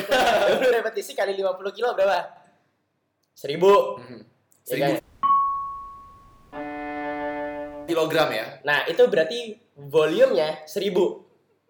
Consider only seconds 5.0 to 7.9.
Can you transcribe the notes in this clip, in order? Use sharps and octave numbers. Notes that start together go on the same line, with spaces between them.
C#6
D3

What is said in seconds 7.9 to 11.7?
kilogram ya. Nah, itu berarti volumenya seribu.